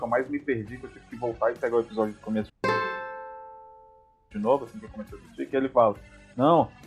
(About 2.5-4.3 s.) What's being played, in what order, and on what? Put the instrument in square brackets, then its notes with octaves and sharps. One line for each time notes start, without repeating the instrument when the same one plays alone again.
[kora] A4 C5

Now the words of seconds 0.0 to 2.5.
eu mais me perdi, que eu tive que voltar e pegar o episódio do começo